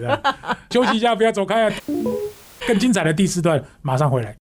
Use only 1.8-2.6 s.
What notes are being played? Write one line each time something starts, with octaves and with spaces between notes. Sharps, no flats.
D4
F4
A3
B4
G#4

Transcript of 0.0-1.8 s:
这样休息一下，不要走开啊！